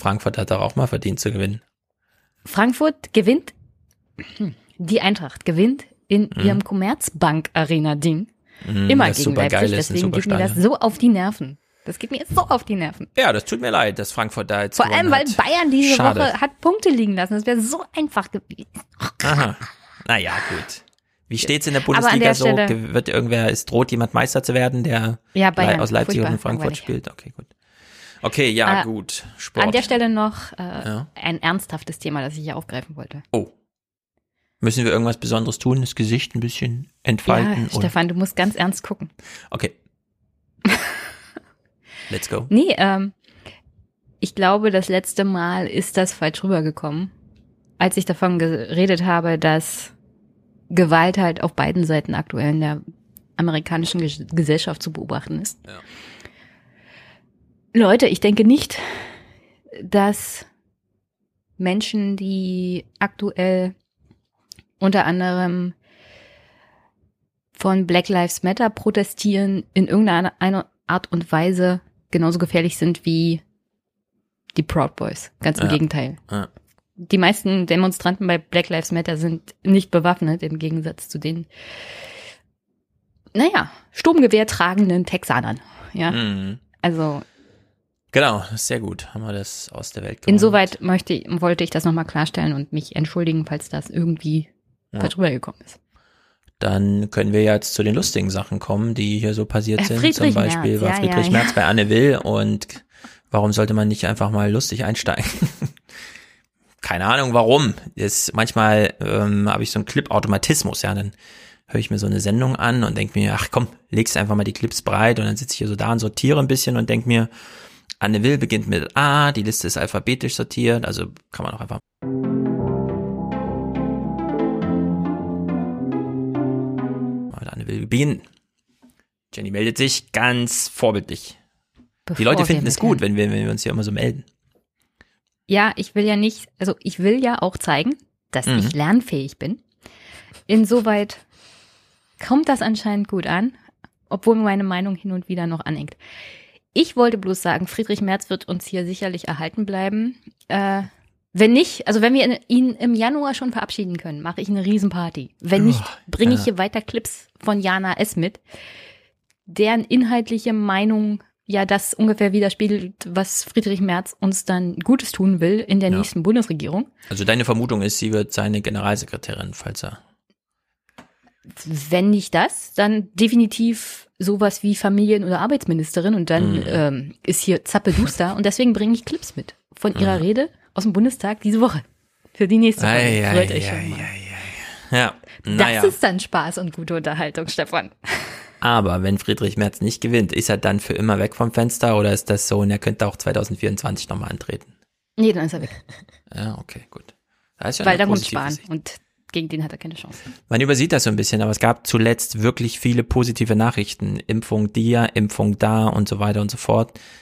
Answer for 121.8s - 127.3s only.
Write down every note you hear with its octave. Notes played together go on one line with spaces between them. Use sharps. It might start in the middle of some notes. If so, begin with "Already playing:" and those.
C3 E3
F3 A3
C3
E3 G#3
C2
F3
C2 E3
E3
A3 C4
C2
E3 A3 C4
E3
E4
A3 D4
C4 E4
F2 C4 E4
E3
D4 F4
F2
B3 D4 F4
C3
E4 G#4
C3
C3 D4 F4
C3
G#3 B3
B3